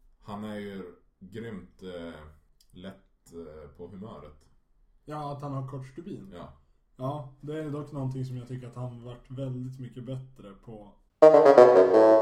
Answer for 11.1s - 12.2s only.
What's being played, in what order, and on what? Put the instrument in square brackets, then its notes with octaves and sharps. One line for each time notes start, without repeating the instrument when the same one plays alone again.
[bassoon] D#3
D3
C#3
B2
F#2
A2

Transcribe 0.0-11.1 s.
han är ju grymt eh, lätt eh, på humöret. Ja, att han har kort stubin. Ja. Ja, det är dock någonting som jag tycker att han varit väldigt mycket bättre på